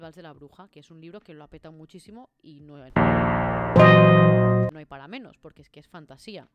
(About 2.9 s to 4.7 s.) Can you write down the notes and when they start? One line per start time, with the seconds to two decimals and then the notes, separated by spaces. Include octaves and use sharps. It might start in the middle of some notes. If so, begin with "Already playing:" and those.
2.96 A#1 D#2
3.76 A#2 E3 F#3 F#4 C5 D#5